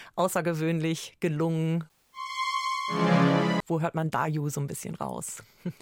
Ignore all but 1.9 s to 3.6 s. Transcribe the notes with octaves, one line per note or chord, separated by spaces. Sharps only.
C6 C#6
C#3 E3 F3 G#3 D5
B5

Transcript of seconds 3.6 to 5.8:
Wo hört man Dayu so ein bisschen raus?